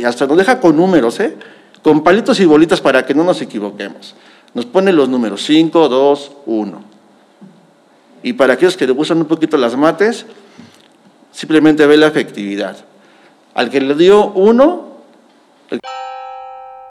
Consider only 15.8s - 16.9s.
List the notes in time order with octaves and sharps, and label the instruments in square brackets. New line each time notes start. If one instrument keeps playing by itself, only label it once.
[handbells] C5 G5 G#5 A#5 E6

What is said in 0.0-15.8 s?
y hasta nos deja con números, ¿eh? Con palitos y bolitas para que no nos equivoquemos. Nos pone los números 5, 2, 1. Y para aquellos que le gustan un poquito las mates, simplemente ve la efectividad. Al que le dio 1, el